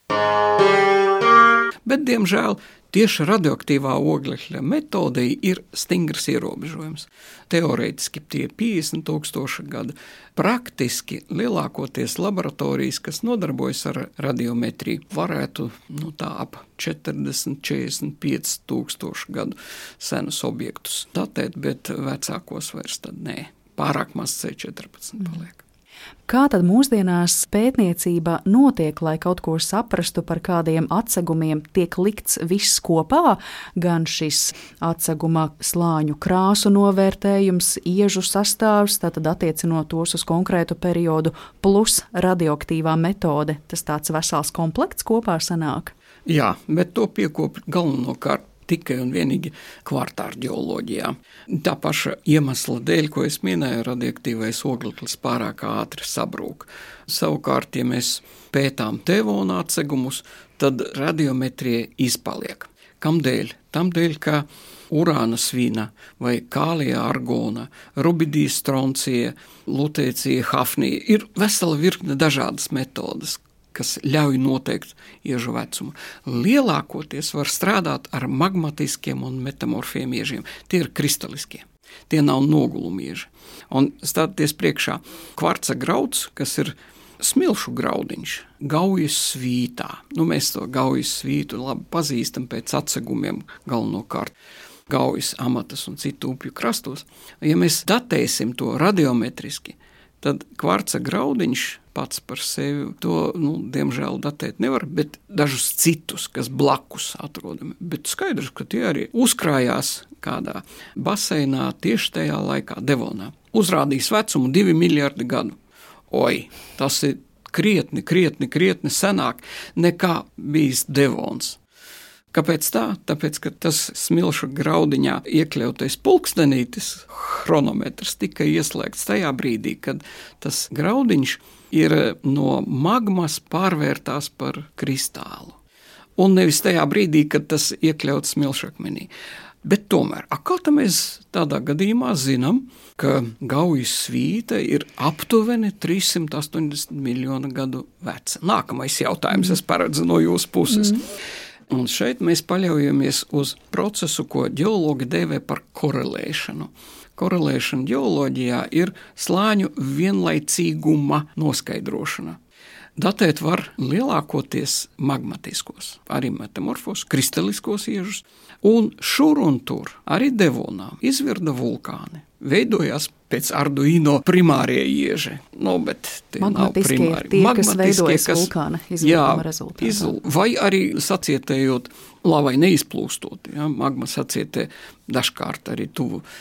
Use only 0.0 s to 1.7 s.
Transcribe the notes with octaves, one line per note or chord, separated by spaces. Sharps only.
G#2
G3
A#3